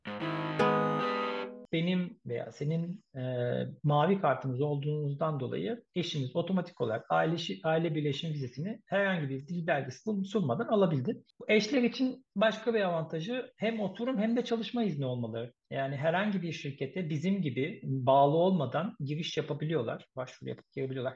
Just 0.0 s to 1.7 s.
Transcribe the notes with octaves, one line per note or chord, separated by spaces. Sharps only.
G#2
G#2 D#3 E4
G#3 B3 D#6
G4 B4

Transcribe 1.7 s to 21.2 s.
benim veya senin e, mavi kartınız olduğunuzdan dolayı eşiniz otomatik olarak aile, aile birleşim vizesini herhangi bir dil belgesi sun- sunmadan alabildi. Bu eşler için başka bir avantajı hem oturum hem de çalışma izni olmaları. Yani herhangi bir şirkete bizim gibi bağlı olmadan giriş yapabiliyorlar, başvuru yapıp girebiliyorlar.